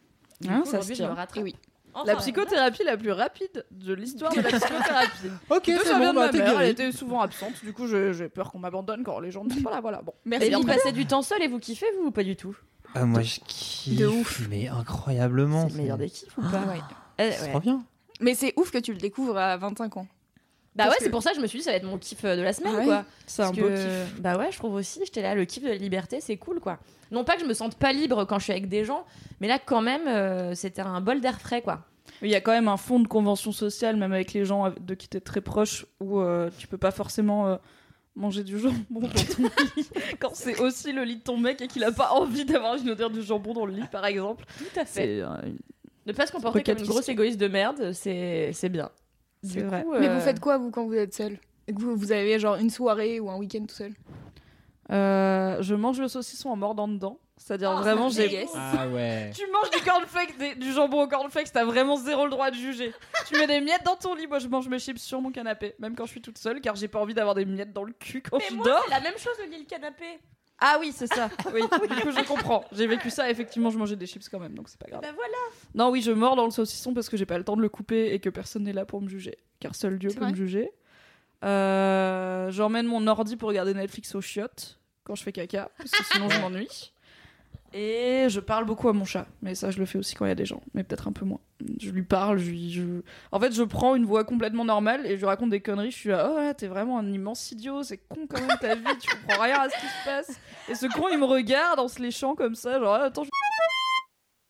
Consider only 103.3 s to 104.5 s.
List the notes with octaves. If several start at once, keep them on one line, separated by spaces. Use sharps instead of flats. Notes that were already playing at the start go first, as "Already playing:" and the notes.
C#6
G#5
A5
E5
C6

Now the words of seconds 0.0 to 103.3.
Hein, coup, ça se je me rattrape. Oui. Enfin, La psychothérapie la plus rapide de l'histoire de la psychothérapie. Ok, c'est ça vient bon, de bah mère, elle était souvent absente, du coup j'ai peur qu'on m'abandonne quand les gens ne sont pas là, voilà. Bon. Merci. Et vous passez du temps seul et vous kiffez, vous ou pas du tout? Ah, moi je kiffe. De ouf. Mais incroyablement. C'est le meilleur des kiffs ou pas? Bah ouais. Euh, trop bien. Mais c'est ouf que tu le découvres à 25 ans. Bah Parce ouais, que- c'est pour ça que je me suis dit ça va être mon kiff euh, de la semaine Ah ouais. quoi. C'est un beau kiff. Bah ouais, je trouve aussi, j'étais là, le kiff de la liberté, c'est cool quoi. Non pas que je me sente pas libre quand je suis avec des gens, mais là quand même, euh, c'était un bol d'air frais quoi. Il y a quand même un fond de convention sociale, même avec les gens de qui t'es très proche, où euh, tu peux pas forcément euh, Manger du jambon dans ton lit quand c'est aussi le lit de ton mec et qu'il a pas envie d'avoir une odeur de jambon dans le lit, par exemple. Tout à fait. Ne pas se comporter comme une grosse égoïste de merde, c'est bien. C'est Du vrai. coup, Mais euh, vous faites quoi, vous, quand vous êtes seul? Vous, vous avez genre une soirée ou un week-end tout seul? Euh, je mange le saucisson en mordant dedans. C'est-à-dire Oh, vraiment, j'ai. dégueulasse. Ah ouais. Tu manges du cornflakes, des- du jambon au cornflakes, t'as vraiment zéro le droit de juger. tu mets des miettes dans ton lit, moi je mange mes chips sur mon canapé, même quand je suis toute seule, car j'ai pas envie d'avoir des miettes dans le cul quand Mais je moi, dors. c'est la même chose le lit le canapé. Ah oui, c'est ça. Oui, du coup je comprends. J'ai vécu ça, effectivement, je mangeais des chips quand même, donc c'est pas grave. Bah voilà. Non, oui, je mords dans le saucisson parce que j'ai pas le temps de le couper et que personne n'est là pour me juger, car seul Dieu peut me juger. Euh, J'emmène mon ordi pour regarder Netflix au chiottes quand je fais caca, parce que sinon je m'ennuie. Et je parle beaucoup à mon chat, mais ça je le fais aussi quand il y a des gens, mais peut-être un peu moins. Je lui parle, je lui, je... En fait, je prends une voix complètement normale et je lui raconte des conneries. Je suis là, oh t'es vraiment un immense idiot, c'est con quand même ta vie, tu comprends rien à ce qui se passe. Et ce con, il me regarde en se léchant comme ça, genre, ah, attends, je